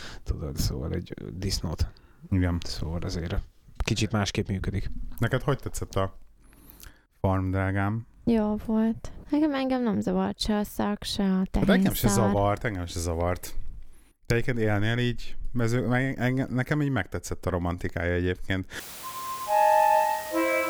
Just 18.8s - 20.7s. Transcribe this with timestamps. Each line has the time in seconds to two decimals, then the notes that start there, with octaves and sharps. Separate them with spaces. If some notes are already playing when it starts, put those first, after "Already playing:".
19.04 C6
19.48 D#5 G#5 A5
19.90 D#5
20.31 E4 C5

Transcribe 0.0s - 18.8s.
Tudod, szóval egy disznót. Igen. Szóval azért kicsit másképp működik. Neked hogy tetszett a farm, drágám? Jó volt. Nekem engem nem zavart se a szak, se a Hát tehén engem se szar. zavart, engem se zavart. Te egyébként élnél így, mező, engem, nekem így megtetszett a romantikája egyébként.